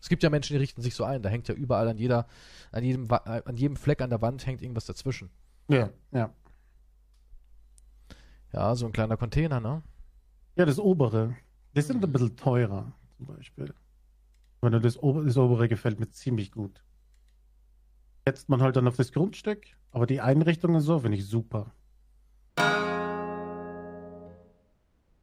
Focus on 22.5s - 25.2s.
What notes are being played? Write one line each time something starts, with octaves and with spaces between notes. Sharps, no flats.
F2 G#3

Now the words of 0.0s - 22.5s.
Es gibt ja Menschen, die richten sich so ein. Da hängt ja überall an jeder, an jedem, an jedem Fleck an der Wand hängt irgendwas dazwischen. Ja, ja. Ja, so ein kleiner Container, ne? Ja, das obere. Das sind ein bisschen teurer, zum Beispiel. Wenn du das, ober, das obere gefällt mir ziemlich gut. Setzt man halt dann auf das Grundstück, aber die Einrichtung und so finde ich super.